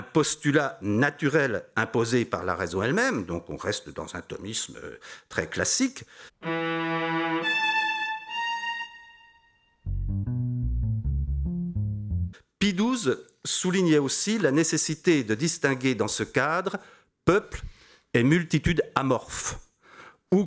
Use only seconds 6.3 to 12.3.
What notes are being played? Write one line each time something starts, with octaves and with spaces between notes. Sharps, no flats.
E3
A5
A#5
F#1
G2
B2
A#1
A2
C#2
C#2
F3
G#2
F2